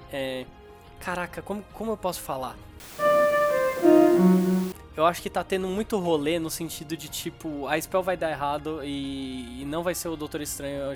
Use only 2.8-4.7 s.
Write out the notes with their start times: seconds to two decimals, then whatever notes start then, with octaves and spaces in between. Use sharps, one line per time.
3.00 D5
3.49 C5
3.80 D#4 F4
4.15 F#3